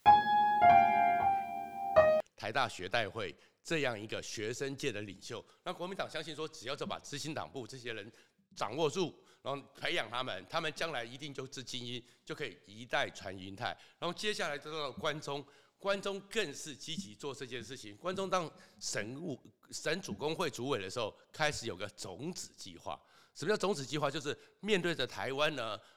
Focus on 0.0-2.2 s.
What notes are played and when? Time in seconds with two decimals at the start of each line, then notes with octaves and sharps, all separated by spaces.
0.06 G#5
0.62 F5
0.69 G5
1.20 G5
1.96 D#5